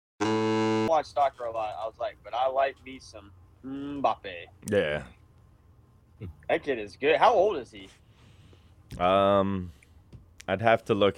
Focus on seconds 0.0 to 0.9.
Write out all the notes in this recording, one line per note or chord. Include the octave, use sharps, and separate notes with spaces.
G#2
A2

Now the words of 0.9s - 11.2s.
watch soccer a lot. I was like, but I like me some Mbappe. yeah. That kid is good. How old is he? Um, I'd have to look